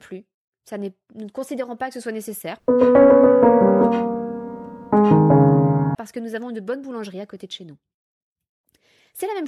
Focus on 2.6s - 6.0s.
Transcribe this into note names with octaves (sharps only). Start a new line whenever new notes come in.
B3
B3
C#4
B3
B3
A#3
G3
A#3
G#3
D#3
C#3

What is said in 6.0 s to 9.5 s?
parce que nous avons une bonne boulangerie à côté de chez nous. C'est la même